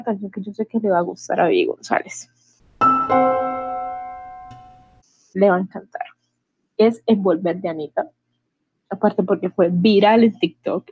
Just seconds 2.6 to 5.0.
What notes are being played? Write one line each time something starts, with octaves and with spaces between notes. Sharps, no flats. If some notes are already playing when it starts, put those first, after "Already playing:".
E6
C5 F#5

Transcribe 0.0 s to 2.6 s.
canción que yo sé que le va a gustar a Vivi González.